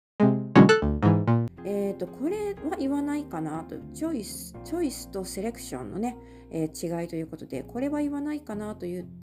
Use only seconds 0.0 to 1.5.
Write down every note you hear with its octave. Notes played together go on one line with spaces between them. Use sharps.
C3 G#3
B2 D3 E3 F#3 G#3 C#4
A4 F#6
D2
G#2 E3
A#2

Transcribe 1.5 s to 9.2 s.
えーと、これは言わないかなとチョイスチョイスとセレクションのね、えー、違いということでこれは言わないかなという